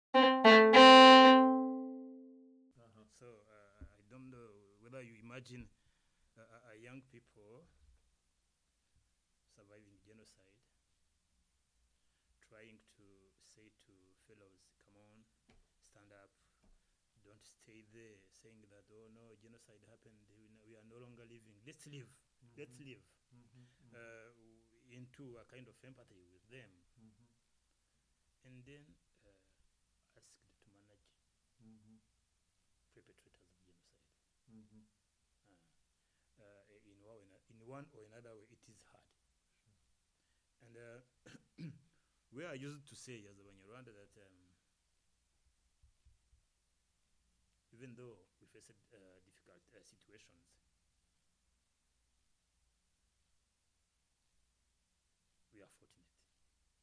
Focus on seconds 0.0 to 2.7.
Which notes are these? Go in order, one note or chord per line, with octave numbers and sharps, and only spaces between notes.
C4
A3
C4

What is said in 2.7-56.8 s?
Uh-huh. So uh, I don't know whether you imagine uh, a- a young people surviving genocide, trying to say to fellows, come on, stand up, don't stay there, saying that, oh no, genocide happened, we are no longer living, let's live, let's Mhm. live, Mhm, mhm, uh, w- into a kind of empathy with them, mhm, and then uh, asked to manage mhm, perpetrators of genocide. mhm. Uh, uh, in, one, or in one or another way, it is hard. And we are used to say as a Banyarwanda that um, even though we face uh, difficult uh, situations, we are fortunate.